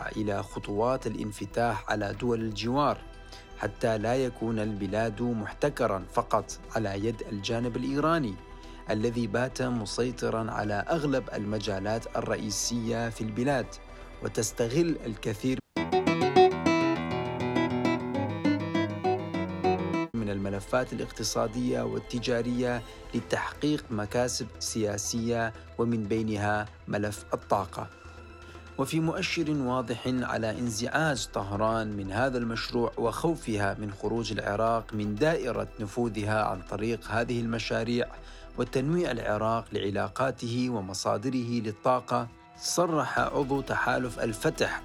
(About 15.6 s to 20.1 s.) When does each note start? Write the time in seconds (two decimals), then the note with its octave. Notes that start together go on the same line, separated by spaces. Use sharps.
15.76 E2 E4
15.92 E2 F#4
16.07 E3 E4
16.21 C#3 F#4
16.36 E2 F#4
16.51 E2
16.66 E3 E4
16.81 C#3
16.96 E2
17.11 B2
17.25 E2
17.40 B2
17.55 E2 E4
17.70 B2
17.85 E2 E4
18.00 B2
18.14 G#2 C#4
18.29 E3
18.44 G#2 D4
18.60 E3
18.74 G#2 E4
18.90 E3
19.04 G#2 F#4
19.19 E3
19.34 F#2 E4
19.49 E3
19.64 F#2 F#4
19.78 E3
19.93 E4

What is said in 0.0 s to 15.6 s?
إلى خطوات الانفتاح على دول الجوار حتى لا يكون البلاد محتكرا فقط على يد الجانب الإيراني الذي بات مسيطرا على أغلب المجالات الرئيسية في البلاد وتستغل الكثير